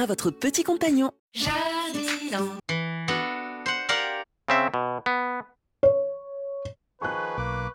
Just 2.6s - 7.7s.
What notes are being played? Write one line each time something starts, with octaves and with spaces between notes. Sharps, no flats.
E3
B3 D4 F#4 A4
C5 F#5
G4 A#4 D5 F5 F#5
C#3 C4 E5
B2
B3
C#5
D#3 F3 G#4 B4 C#6 F#6
B1 A#3 D6